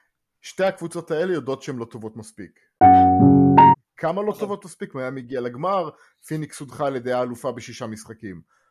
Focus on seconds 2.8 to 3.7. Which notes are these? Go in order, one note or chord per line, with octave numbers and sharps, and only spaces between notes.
F#2 F#5
C#3 F#3
A#5